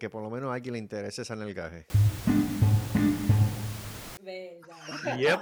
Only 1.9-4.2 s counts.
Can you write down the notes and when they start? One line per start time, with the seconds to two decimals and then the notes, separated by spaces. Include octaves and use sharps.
1.94 G#2
2.27 G#3 B3 D4
2.61 G#2
2.95 G#3 B3 D4
3.29 G#2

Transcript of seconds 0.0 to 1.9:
que por lo menos a alguien le interese ese nalgaje.